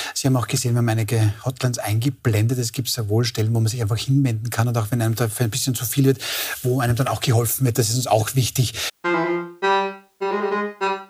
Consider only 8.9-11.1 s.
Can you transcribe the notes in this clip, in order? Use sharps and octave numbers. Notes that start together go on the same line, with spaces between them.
F3
E3
F3
G3
G3
G#3
G3
G#3
G3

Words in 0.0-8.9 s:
Sie haben auch gesehen, wir haben einige Hotlines eingeblendet. Es gibt sehr wohl Stellen, wo man sich einfach hinwenden kann und auch wenn einem da ein bisschen zu viel wird, wo einem dann auch geholfen wird. Das ist uns auch wichtig